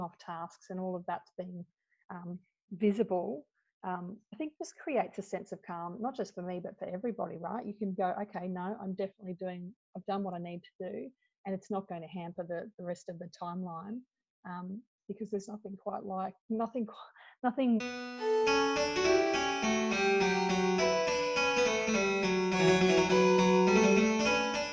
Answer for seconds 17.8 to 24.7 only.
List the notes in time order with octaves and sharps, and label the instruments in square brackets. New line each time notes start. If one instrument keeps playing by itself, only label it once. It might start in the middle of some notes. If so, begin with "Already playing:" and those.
Already playing: [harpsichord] B3
[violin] A4
[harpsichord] C#4
D4
F#4
[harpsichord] E4 [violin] G4
[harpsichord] C#4
[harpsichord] A3 [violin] F#4
[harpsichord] G3 [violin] G4
[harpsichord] F#3 [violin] G4
[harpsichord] F#3
[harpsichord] E4 [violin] B4
[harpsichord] D4
C#4
B3
A3
A3
G3
F#3
[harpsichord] F#3 [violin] C#5
[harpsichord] E3
F#3
F#3
E3
F#3
[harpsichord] F#3 [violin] B4
[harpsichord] F#3
[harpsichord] G3 [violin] A4
[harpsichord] A3
G3
A3
D4
[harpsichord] C#4 [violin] B4
[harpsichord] D4